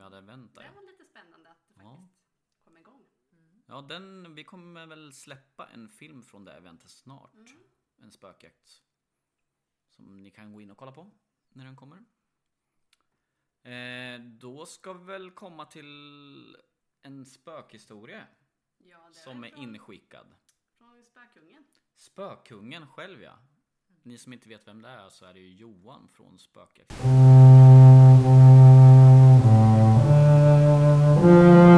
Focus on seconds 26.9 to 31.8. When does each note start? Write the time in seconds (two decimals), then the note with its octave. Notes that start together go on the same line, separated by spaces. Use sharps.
27.02 C3
28.22 C3
29.41 A2
30.01 D3
31.20 F3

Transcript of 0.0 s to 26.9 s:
hade event Det där. var lite spännande att det Ja. faktiskt kom igång. Ja, den, vi kommer väl släppa en film från det eventet snart. Mm. En spökjakt. Som ni kan gå in och kolla på när den kommer. Eh, då ska vi väl komma till en spökhistoria Ja, som är från, inskickad. från Spökungen. Spökungen själv ja. Ni som inte vet vem det är så är det ju Johan från Spökjakt